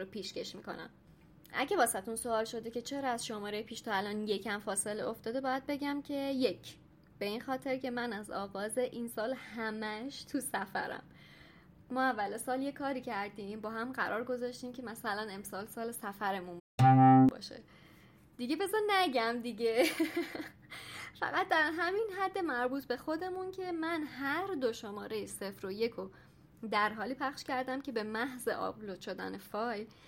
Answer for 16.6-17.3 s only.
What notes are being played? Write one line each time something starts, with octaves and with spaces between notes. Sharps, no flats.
C3